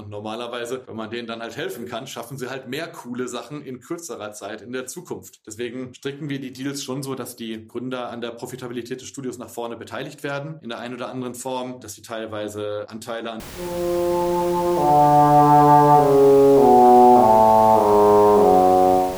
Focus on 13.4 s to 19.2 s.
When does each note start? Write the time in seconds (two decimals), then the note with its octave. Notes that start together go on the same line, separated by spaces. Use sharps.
13.58 F3
14.78 D3
15.97 C#3
16.58 B2
17.17 A2
17.76 G#2
18.37 F#2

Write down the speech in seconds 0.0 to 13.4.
Und normalerweise, wenn man denen dann halt helfen kann, schaffen sie halt mehr coole Sachen in kürzerer Zeit in der Zukunft. Deswegen stricken wir die Deals schon so, dass die Gründer an der Profitabilität des Studios nach vorne beteiligt werden, in der einen oder anderen Form, dass sie teilweise Anteile an